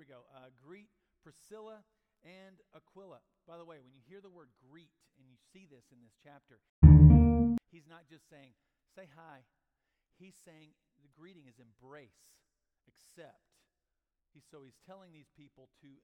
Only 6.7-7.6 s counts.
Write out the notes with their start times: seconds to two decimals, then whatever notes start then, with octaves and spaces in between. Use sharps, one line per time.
6.83 D#2 D3
7.10 A#3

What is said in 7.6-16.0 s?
he's not just saying, say hi. He's saying the greeting is embrace, accept. So he's telling these people to